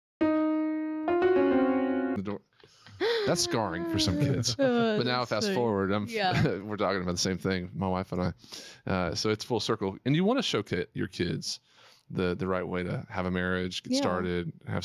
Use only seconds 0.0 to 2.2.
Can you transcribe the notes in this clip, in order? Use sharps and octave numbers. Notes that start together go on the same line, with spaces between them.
D#4
F4
F#4
C#4
C4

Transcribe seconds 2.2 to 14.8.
the door. That's scarring for some kids. but now, fast forward, I'm, Yeah. we're talking about the same thing, my wife and I. Uh, so it's full circle, and you want to show ki- your kids the the right way to have a marriage, get Yeah. started, have